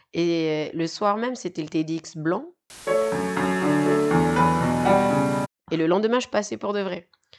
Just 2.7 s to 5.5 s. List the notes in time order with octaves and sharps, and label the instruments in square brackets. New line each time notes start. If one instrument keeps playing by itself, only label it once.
[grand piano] A3 C#5
F#2
F#2
D3
A3
E2
E2 B4
B2
G3 F#5
C#3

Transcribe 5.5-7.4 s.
Et le lendemain, je passais pour de vrai.